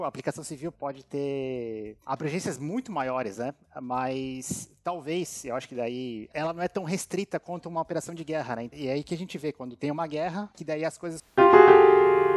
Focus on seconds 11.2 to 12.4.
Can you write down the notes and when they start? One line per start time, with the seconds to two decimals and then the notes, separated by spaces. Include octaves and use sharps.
11.37 F4 G4
11.53 F#4 G#4
11.68 G4 A4